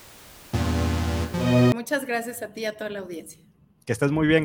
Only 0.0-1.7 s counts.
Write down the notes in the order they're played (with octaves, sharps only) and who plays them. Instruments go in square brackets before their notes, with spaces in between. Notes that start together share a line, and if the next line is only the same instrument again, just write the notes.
[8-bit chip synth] E2 G2 A#2
[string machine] B2 D#5 [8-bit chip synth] F3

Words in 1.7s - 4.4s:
Muchas gracias a ti y a toda la audiencia. Que estés muy bien.